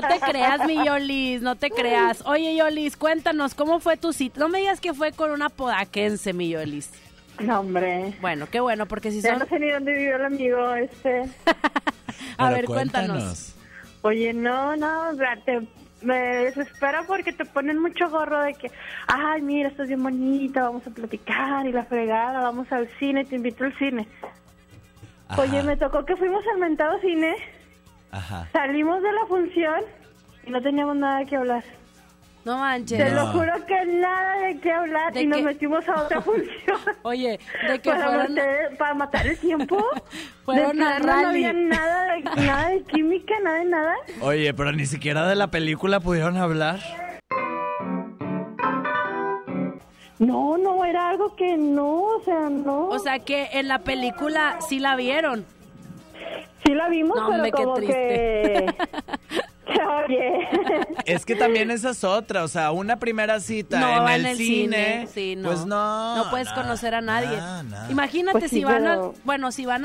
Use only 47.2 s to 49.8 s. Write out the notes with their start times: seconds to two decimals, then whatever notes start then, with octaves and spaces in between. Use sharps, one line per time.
47.31 C5
47.37 E3 B3 B4 D5
47.80 F#3 A3 C4
48.21 D3 F#3 A3
48.59 B4
48.63 D3 F#3 C4 A4 C5
48.85 B4 D5
48.95 B4 D5
49.05 E3 B3 G4 B4
49.48 D3 F#3 C4